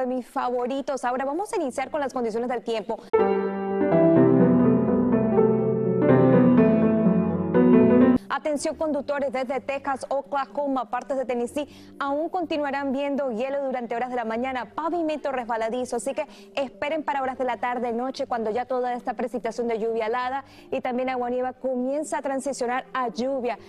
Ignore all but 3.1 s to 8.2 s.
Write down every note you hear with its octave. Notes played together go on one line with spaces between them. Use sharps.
A4
G3 G4
G3
G3
D4
E3 E4
C3 G3 C4
F#2 B3
B3
C3 A3
C2 B3
C3 A3 A4
G4
F#3 A3 A4
C3
F#3
D4
C3 E3 C4
F#2 B3
E3 A3
A3
F#2
E3
F#3 B3
A3
B2
B3
C4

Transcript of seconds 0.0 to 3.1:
de mis favoritos. Ahora vamos a iniciar con las condiciones del tiempo.